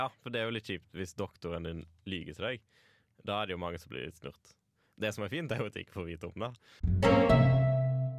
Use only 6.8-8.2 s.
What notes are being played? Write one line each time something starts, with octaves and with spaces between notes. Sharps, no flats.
F#2 F#3
A#3 C4 C#4
C3 E5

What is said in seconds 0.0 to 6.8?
Ja, for det er jo litt kjipt hvis doktoren din lyver til deg. Da er det jo mange som blir litt snurt. Det som er fint, er jo at jeg ikke får vite om det.